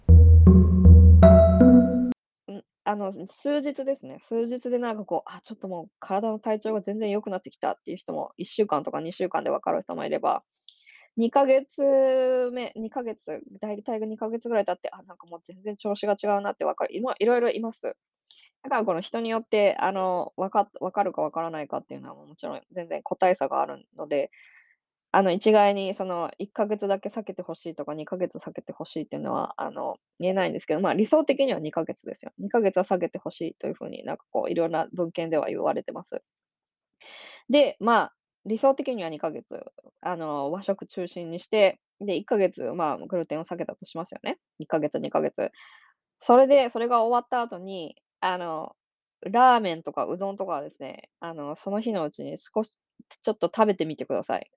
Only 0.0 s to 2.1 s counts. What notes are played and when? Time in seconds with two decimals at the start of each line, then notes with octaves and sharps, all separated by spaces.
0.09 E2
0.47 F#3
0.85 E2
1.23 F#3 E5
1.61 B3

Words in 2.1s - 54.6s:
ん、あの、数日ですね。数日でなんかこう、あ、ちょっともう体の体調が全然良くなってきたっていう人も1週間とか2週間で分かる人もいれば、2ヶ月目、2ヶ月、大体が2ヶ月ぐらい経って、あ、なんかもう全然調子が違うなってわかる、いまいろいろいます。だからこの人によって、あの、わかっわかるかわからないかっていうのはもちろん全然個体差があるので、あの、一概にその1ヶ月だけ避けてほしいとか2ヶ月避けてほしいっていうのは、あの、言えないんですけど、まあ、理想的には2ヶ月ですよ。2ヶ月は避けてほしいという風になんかこういろんな文献では言われてます。で、まあ、理想的には2ヶ月、あの、和食中心にして、で、1ヶ月、まあ、グルテンを避けたとしますよね。1ヶ月、2ヶ月。それで、それが終わった後に、あの、ラーメンとかうどんとかはですね、あの、その日のうちに少しちょっと食べてみてください。